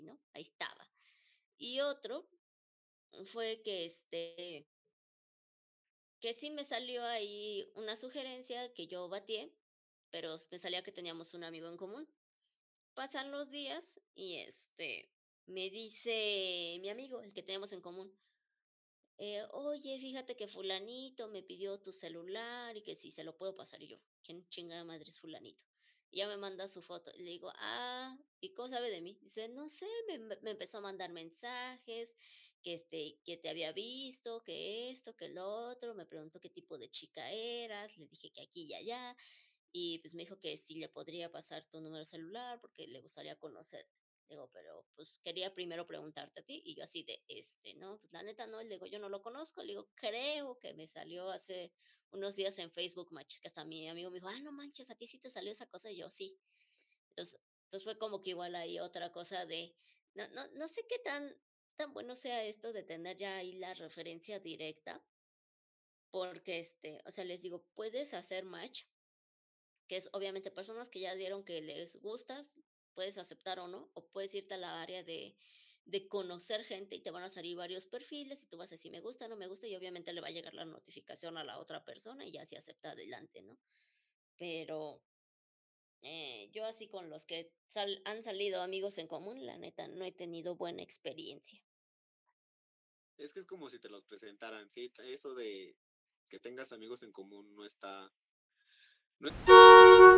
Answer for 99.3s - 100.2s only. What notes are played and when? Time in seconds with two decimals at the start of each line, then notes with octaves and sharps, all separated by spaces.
99.47 F#4 A#4
99.98 F#4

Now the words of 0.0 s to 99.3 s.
¿no? Ahí estaba. Y otro fue que este, que sí me salió ahí una sugerencia que yo batí, pero me salía que teníamos un amigo en común. Pasan los días y este me dice mi amigo, el que tenemos en común, eh, oye, fíjate que fulanito me pidió tu celular y que si se lo puedo pasar yo. ¿Quién chingada madre es fulanito? Y ya me manda su foto. Y le digo, ah, ¿y cómo sabe de mí? Dice, no sé, me, me, empezó a mandar mensajes, que, este, que te había visto, que esto, que lo otro. Me preguntó qué tipo de chica eras. Le dije que aquí y allá. Y pues me dijo que sí le podría pasar tu número celular porque le gustaría conocerte. Digo, pero pues quería primero preguntarte a ti y yo así de, este, no, pues la neta no, le digo, yo no lo conozco, le digo, creo que me salió hace unos días en Facebook Match, que hasta mi amigo me dijo, ah, no manches, a ti sí te salió esa cosa y yo sí. Entonces, entonces fue como que igual ahí otra cosa de, no, no, no sé qué tan, tan bueno sea esto de tener ya ahí la referencia directa, porque este, o sea, les digo, puedes hacer match, que es obviamente personas que ya dieron que les gustas, puedes aceptar o no, o puedes irte a la área de, de conocer gente y te van a salir varios perfiles y tú vas a decir me gusta, no me gusta y obviamente le va a llegar la notificación a la otra persona y ya se acepta adelante, ¿no? Pero eh, yo así con los que han salido amigos en común, la neta, no he tenido buena experiencia. Es que es como si te los presentaran, sí, eso de que tengas amigos en común no está, no